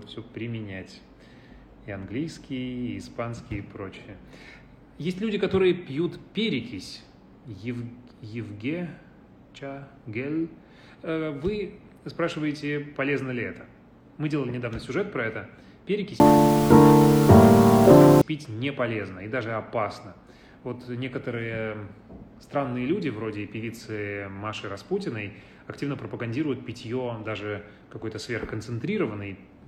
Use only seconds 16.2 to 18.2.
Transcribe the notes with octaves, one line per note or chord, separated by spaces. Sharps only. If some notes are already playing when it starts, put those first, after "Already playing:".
Already playing: D3 A3 D4 F4
D3 A3 E4 A#4
A2 G3 A#3
D3 F3 C4 G4 D5